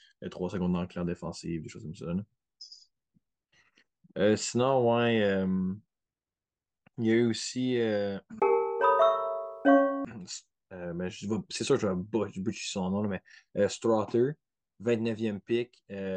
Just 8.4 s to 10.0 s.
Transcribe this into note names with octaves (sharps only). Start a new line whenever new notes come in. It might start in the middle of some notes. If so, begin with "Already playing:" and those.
G4 A#4 G#5 A5
A4 C#5 A#5 B5 D#6
E5 C#6 E6
C#4 C#5 F5 C#6